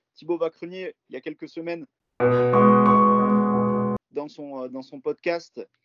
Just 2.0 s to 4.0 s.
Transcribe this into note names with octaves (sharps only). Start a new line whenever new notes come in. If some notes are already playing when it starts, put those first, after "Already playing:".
B2
G#3 B3 C#6
B2 C#6
G#3 B3
B2